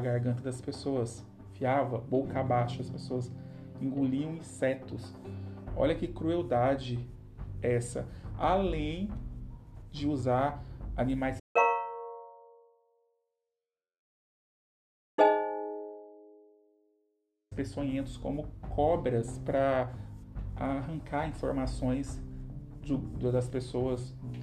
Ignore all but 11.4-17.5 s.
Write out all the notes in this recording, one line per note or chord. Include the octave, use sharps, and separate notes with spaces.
A#4 C#5 F5 A#5 C#6
D#4 G#4 C5 D#5 G#5